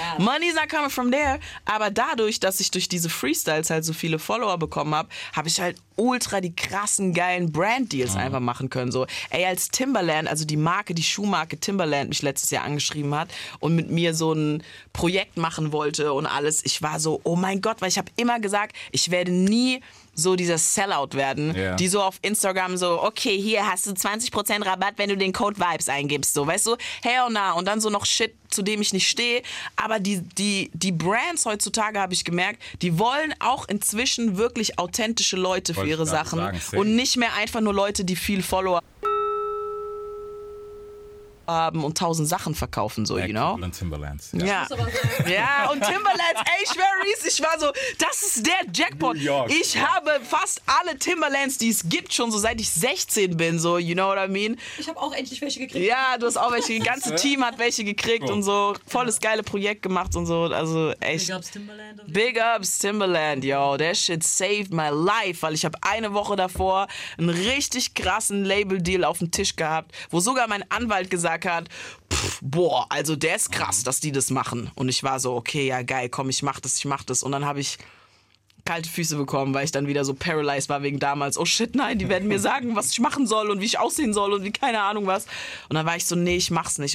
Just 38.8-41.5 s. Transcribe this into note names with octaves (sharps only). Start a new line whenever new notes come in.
G#4 E6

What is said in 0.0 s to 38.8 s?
money's not coming from there. Aber dadurch, dass ich durch diese Freestyles halt so viele Follower bekommen habe, habe ich halt ultra die krassen, geilen Brand-Deals einfach machen können. So, ey, als Timberland, also die Marke, die Schuhmarke Timberland mich letztes Jahr angeschrieben hat und mit mir so ein Projekt machen wollte und alles, ich war so, oh mein Gott, weil ich habe immer gesagt, ich werde nie so dieser Sellout werden, Ja. die so auf Instagram so, okay, hier hast du 20% Rabatt, wenn du den Code Vibes eingibst, so, weißt du, hell nah und dann so noch Shit, zu dem ich nicht stehe, aber die, die, die Brands heutzutage, habe ich gemerkt, die wollen auch inzwischen wirklich authentische Leute für Wollte ihre Sachen sagen, und nicht mehr einfach nur Leute, die viel Follower